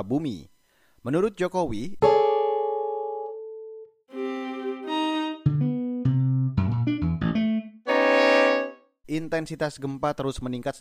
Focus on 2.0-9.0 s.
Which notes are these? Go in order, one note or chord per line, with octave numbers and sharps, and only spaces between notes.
G#4 A4 C#5 D5
C4 G4
D#4 A#5
D3
B3
C3
F#2
A#2
D4
E2
A1
A3
B3 C#4 D#4 G4 C#5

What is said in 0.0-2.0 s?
bumi. Menurut Jokowi,